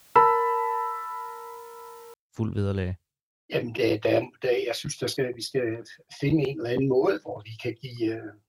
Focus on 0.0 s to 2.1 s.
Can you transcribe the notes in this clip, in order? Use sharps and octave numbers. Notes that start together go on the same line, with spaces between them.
A#4 A5 B5 E6